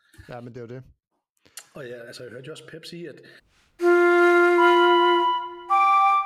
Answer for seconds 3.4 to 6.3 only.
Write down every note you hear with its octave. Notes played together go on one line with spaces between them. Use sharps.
F4
B5
G5 D6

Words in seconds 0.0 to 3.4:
Ja, men det er jo det. Og ja, altså, jeg hørte jo også Pep sige, at